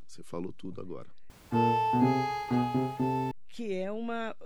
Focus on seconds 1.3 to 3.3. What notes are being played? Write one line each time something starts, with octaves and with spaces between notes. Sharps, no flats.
A#2 A4
B2
C3 G#4
B2 G#4
C3
C3 A4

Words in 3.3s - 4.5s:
Que é uma.